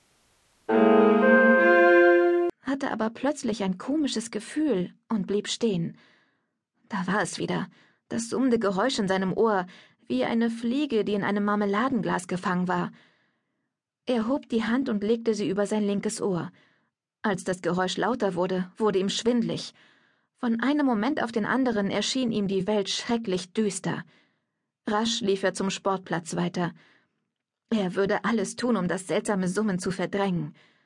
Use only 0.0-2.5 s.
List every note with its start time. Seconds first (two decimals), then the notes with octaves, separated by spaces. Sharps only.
0.69 A2 G#3 A#3
1.22 C5
1.58 F4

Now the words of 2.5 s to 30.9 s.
hatte aber plötzlich ein komisches Gefühl und blieb stehen. Da war es wieder, das summende Geräusch in seinem Ohr, wie eine Fliege, die in einem Marmeladenglas gefangen war. Er hob die Hand und legte sie über sein linkes Ohr. Als das Geräusch lauter wurde, wurde ihm schwindlig. Von einem Moment auf den anderen erschien ihm die Welt schrecklich düster. Rasch lief er zum Sportplatz weiter. Er würde alles tun, um das seltsame Summen zu verdrängen.